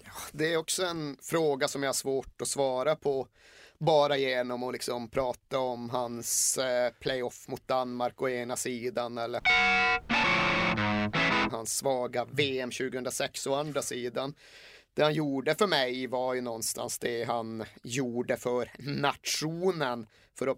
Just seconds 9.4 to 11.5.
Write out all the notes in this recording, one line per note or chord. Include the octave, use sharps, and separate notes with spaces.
A#4 F#5
A#3 B3 C#4 D5 G#5 A5
A2 F3 D4 F4 C#5
G#2
E3 F#3 C#4 C#5 E5
G#3 A3 C4 E4 G#4 B4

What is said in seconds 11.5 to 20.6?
hans svaga VM 2006 å andra sidan. Det han gjorde för mig var ju någonstans det han gjorde för nationen för att